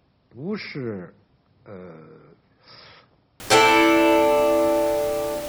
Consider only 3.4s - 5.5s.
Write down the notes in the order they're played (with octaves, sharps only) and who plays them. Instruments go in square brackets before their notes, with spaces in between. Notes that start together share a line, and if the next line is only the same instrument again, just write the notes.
[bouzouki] C4 D4 E4 A4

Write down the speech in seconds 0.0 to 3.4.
不是呃。